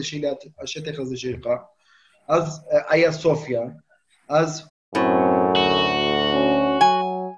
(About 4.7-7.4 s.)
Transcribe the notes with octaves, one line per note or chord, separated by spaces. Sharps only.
F#2 A2 C4
D2 F#4
C#4
F#3 G#5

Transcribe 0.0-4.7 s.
שלי, השטח הזה שלך. אז היה סופיה, אז